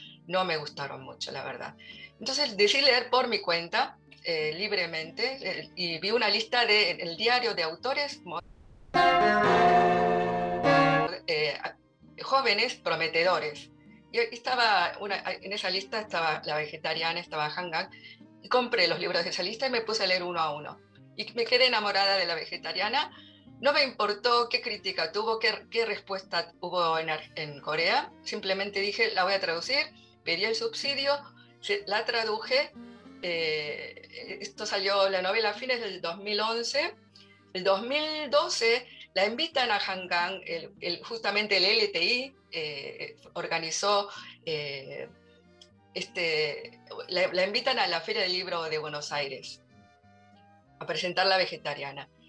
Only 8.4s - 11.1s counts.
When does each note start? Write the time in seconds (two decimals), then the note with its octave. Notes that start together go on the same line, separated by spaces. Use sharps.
8.94 C4 F4
9.20 G#3
9.43 F2 A#2
10.63 D#3 A#3 C#4